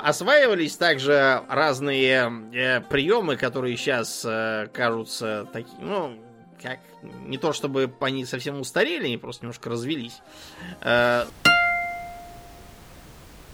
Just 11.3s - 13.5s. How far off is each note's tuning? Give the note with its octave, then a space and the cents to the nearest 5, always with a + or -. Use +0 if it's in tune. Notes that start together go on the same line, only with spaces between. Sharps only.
F5 +0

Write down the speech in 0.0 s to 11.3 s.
осваивались также разные э, приемы, которые сейчас э, кажутся такими, ну, как не то чтобы они совсем устарели, они просто немножко развелись. Э,